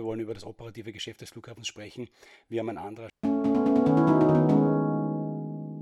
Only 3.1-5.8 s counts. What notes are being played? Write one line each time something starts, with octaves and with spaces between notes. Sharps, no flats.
A3 C#4
A3 C#4
B3
A3 C#4
B3
D#3 C#4
E4
F#3 D#4
D#4
D#3
B3
G#3 C#4